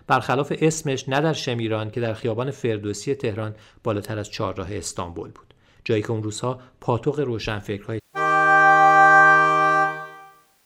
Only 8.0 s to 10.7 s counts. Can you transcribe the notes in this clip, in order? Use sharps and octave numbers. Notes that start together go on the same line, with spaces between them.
D#3 G4 G5